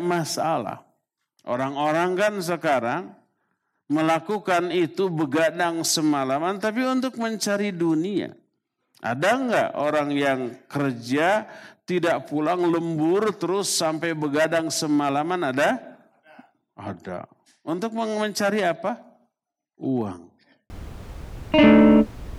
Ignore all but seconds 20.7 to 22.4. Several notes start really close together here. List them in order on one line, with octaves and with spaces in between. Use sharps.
D#4 D4 A3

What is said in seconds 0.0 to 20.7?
masalah. Orang-orang kan sekarang melakukan itu begadang semalaman tapi untuk mencari dunia. Ada enggak orang yang kerja tidak pulang lembur terus sampai begadang semalaman ada? Ada. Untuk mencari apa? Uang.